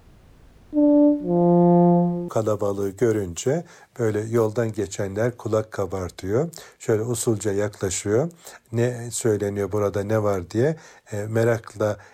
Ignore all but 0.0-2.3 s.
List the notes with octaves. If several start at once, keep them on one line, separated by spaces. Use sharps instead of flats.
D4
F3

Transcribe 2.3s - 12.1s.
kalabalığı görünce böyle yoldan geçenler kulak kabartıyor. Şöyle usulca yaklaşıyor. Ne söyleniyor burada ne var diye e, merakla